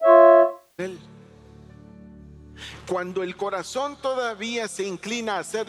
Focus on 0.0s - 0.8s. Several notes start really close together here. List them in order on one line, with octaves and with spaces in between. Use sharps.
E5 C#5 F4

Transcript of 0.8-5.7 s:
Él. Cuando el corazón todavía se inclina a hacer